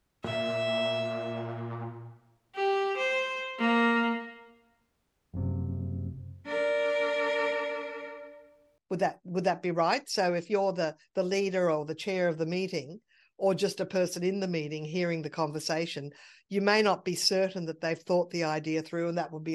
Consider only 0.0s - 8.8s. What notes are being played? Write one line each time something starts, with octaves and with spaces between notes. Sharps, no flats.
A#2 E5
G4
C5
A#3
F#1 C3
D4 A#4